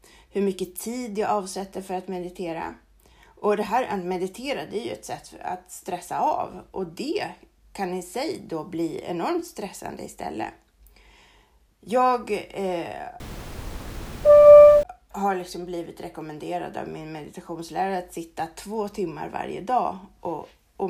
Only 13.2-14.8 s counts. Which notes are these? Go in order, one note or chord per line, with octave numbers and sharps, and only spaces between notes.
D5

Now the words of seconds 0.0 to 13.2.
hur mycket tid jag avsätter för att meditera och det här att meditera, det är ju ett sätt att stressa av och det kan i sig då bli enormt stressande istället. Jag eh,